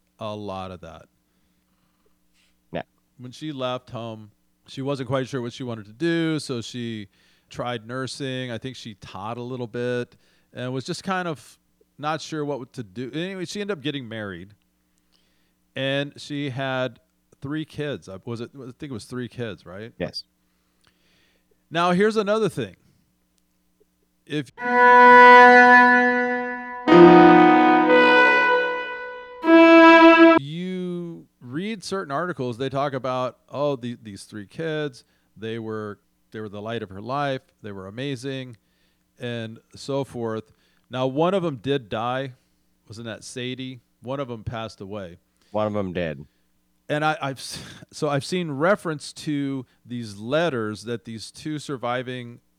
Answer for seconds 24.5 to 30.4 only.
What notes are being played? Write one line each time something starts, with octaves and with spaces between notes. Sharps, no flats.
B3 B4
F3 B3 D#4
B4
E4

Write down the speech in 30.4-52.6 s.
you read certain articles, they talk about oh the, these three kids, they were they were the light of her life, they were amazing, and so forth. Now, one of them did die. Wasn't that Sadie? One of them passed away One of them did. and I, I've so I've seen reference to these letters that these two surviving